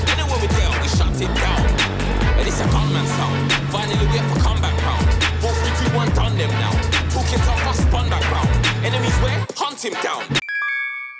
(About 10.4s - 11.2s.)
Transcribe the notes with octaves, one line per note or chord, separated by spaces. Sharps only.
D7
G#6
D7
D6
C#7